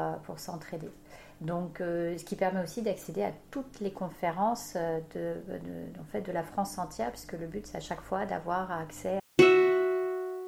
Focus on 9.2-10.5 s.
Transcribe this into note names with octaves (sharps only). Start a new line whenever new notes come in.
F#4 E5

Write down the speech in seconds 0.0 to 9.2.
pour s'entraider. Donc, euh, ce qui permet aussi d'accéder à toutes les conférences euh, de, en fait, de la France entière, puisque le but, c'est à chaque fois d'avoir accès